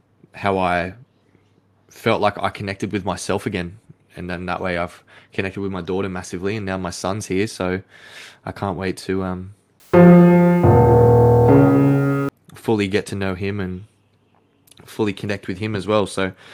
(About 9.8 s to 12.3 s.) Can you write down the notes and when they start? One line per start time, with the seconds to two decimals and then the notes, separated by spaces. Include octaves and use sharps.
9.94 F3
10.64 D#1
11.48 C#3